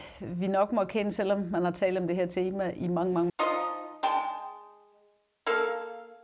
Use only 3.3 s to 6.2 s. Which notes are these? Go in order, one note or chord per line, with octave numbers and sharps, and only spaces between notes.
F3 D#4 F4 D#5
G#3 G5 A5
A#3 A4 F5